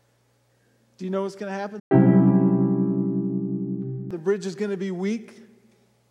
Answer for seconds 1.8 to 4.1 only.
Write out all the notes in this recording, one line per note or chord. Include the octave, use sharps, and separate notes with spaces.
C3 F#3 G3 C#4 E4 G4